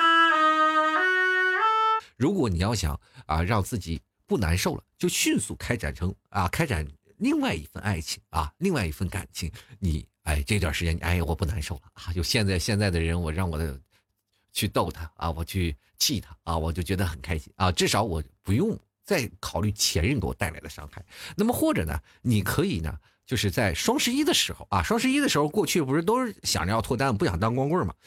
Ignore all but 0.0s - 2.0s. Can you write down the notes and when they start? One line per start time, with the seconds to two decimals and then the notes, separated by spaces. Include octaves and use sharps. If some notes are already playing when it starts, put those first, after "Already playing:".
Already playing: E4
0.33 D#4
0.96 F#4
1.60 A4